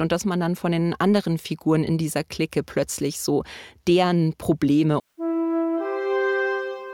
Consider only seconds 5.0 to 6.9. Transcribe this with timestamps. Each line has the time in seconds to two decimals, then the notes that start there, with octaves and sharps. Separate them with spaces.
5.18 E4
5.79 G4 C5